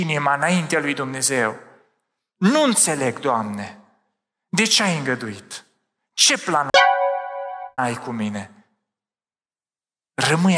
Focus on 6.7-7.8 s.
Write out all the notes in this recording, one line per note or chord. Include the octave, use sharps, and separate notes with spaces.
C#5 F#5 G5 B5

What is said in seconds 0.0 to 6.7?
inima înaintea lui Dumnezeu. Nu înțeleg, Doamne, de ce ai îngăduit? Ce plan